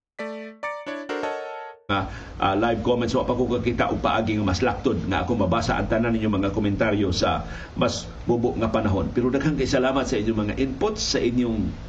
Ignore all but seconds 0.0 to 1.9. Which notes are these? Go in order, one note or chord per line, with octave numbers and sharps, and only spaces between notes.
A3 D5 B6
D5 A#5 D6 A6 C#7
D4 E4 C#5 D5
D4 F#4 A4 A#4 C5
A4 A#4 C#5 D#5 F#5 A5